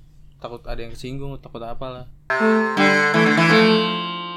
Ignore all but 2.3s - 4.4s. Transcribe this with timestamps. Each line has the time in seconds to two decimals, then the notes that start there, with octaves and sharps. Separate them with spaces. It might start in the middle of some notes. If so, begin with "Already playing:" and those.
Already playing: C3
2.40 A3
2.77 D3 G3
3.14 E3 A3
3.26 D3
3.37 E3
3.49 F3 A3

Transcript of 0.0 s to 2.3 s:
Takut ada yang kesinggung Takut apalah